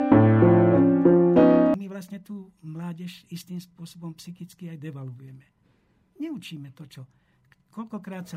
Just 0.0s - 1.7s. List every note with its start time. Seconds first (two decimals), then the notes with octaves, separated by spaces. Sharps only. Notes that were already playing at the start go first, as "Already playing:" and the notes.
Already playing: C4 D4
0.12 A2
0.42 F3
0.73 C#4
1.05 F3
1.36 B3 C#4 D#4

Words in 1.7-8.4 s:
my vlastne tú mládež istým spôsobom psychicky aj devalujeme. Neučíme to, čo... Koľkokrát sa